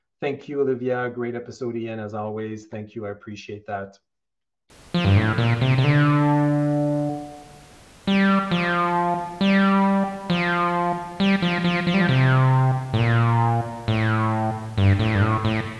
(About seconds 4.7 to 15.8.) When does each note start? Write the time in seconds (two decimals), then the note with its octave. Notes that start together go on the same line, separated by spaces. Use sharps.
4.94 F3
5.05 G2
5.17 A2
5.38 A#2
5.61 C3
5.78 C3
5.84 D3
8.07 G3
8.51 F3
9.41 G3
10.30 F3
11.20 G3
11.42 F3
11.64 F3
11.87 F3
11.94 G3
12.01 F3
12.09 C3
12.93 A2
12.98 A#2
13.88 A2
14.78 G2
14.99 A2
15.15 G2
15.22 A2
15.45 A2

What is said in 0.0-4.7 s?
Thank you, Olivia. Great episode, Ian, as always. Thank you. I appreciate that.